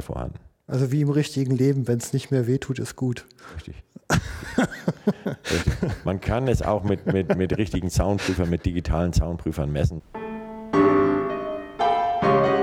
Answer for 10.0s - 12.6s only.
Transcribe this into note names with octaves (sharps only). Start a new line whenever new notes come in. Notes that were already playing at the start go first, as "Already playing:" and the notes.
A3
G#1 D4 G4 C#6
D#5
A4 F5 G5 A5 B5
C#2 G4 C#5 D#5 C6 C#6
G4 D#5 F#5